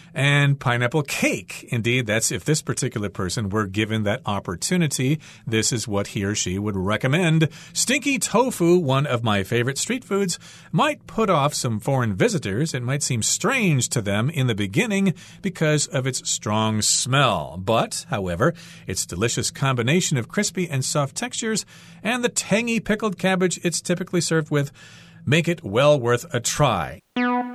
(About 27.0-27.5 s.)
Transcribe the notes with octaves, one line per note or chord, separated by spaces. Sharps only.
B3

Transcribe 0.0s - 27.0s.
and pineapple cake. Indeed, that's if this particular person were given that opportunity, this is what he or she would recommend. Stinky tofu, one of my favorite street foods, might put off some foreign visitors. It might seem strange to them in the beginning because of its strong smell. But, however, its delicious combination of crispy and soft textures and the tangy pickled cabbage it's typically served with make it well worth a try.